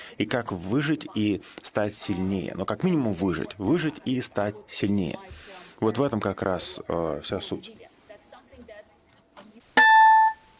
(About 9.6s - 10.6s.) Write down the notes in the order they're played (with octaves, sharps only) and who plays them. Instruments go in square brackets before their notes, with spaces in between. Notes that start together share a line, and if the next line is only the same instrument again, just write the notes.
[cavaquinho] A5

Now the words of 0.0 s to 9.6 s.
и как выжить и стать сильнее. Но как минимум выжить, выжить и стать сильнее. Вот в этом как раз э, вся суть.